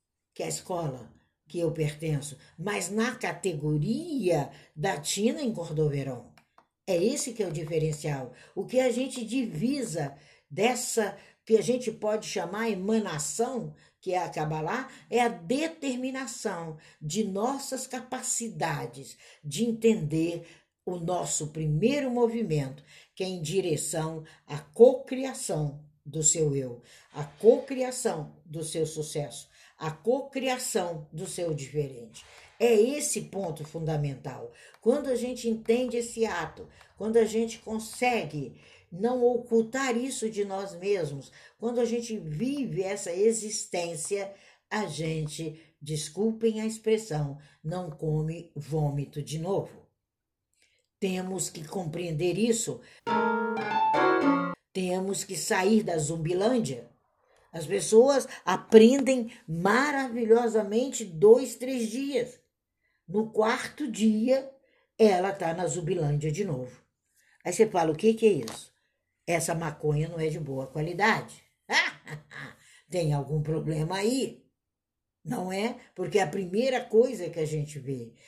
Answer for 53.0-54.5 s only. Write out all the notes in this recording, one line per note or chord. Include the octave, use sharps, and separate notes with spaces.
G#3 A3 A#4
G#3 G5
A5
E4 F#4 A#4 C5 D5 F#5
F3 C#4 C5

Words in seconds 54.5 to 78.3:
temos que sair da zumbilândia. As pessoas aprendem maravilhosamente dois, três dias. No quarto dia, ela está na Zubilândia de novo. Aí você fala: o que, que é isso? Essa maconha não é de boa qualidade. Tem algum problema aí? Não é? Porque a primeira coisa que a gente vê,